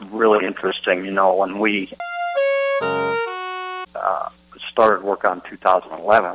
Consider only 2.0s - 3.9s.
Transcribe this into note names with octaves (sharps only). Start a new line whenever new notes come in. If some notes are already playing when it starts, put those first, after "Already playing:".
Already playing: F5
C#5
F#2 C#3 G#3 A#4
F#4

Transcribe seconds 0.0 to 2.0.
really interesting. You know, when we